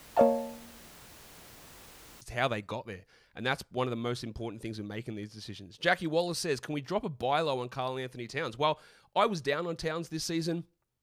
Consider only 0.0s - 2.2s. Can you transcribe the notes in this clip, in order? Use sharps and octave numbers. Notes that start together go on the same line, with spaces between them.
A#3 A#4 C#5 D#5 F5 A5